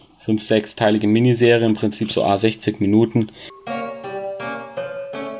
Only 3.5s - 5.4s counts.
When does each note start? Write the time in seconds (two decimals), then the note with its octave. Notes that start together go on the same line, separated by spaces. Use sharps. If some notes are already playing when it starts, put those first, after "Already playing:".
Already playing: G4
3.67 A#3 C#4
4.04 G3
4.40 A#3 C#4
4.77 F3 C#5
5.13 A3 C#4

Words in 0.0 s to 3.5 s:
fünf, sechsteilige Miniserie, im Prinzip so A60 Minuten,